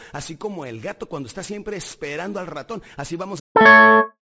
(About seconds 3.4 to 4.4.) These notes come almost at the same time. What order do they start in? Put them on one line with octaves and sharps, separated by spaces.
A4 A3 C#5